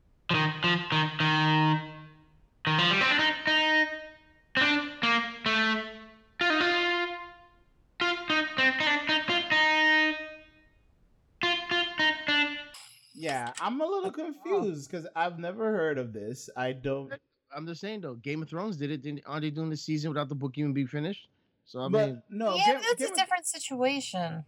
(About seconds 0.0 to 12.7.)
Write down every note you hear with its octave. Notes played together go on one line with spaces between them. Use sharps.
F3
D#3
F3
D#3
D#3
D#3
F3
G3
C4
D4
D#4
D#4
C4
D4
A#3
A3
F4
D#4
F4
F4
D#4
C4
D#4
D4
D#4
F4
D#4
F4
F4
D#4
D4